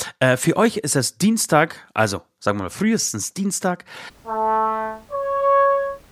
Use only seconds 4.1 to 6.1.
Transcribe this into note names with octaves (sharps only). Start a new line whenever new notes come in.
A3
C#5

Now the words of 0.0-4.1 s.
Uhr. Äh, für euch ist es Dienstag, also sagen wir mal frühestens Dienstag.